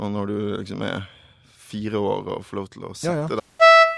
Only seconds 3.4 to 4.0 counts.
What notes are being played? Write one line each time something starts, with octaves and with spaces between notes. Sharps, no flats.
E5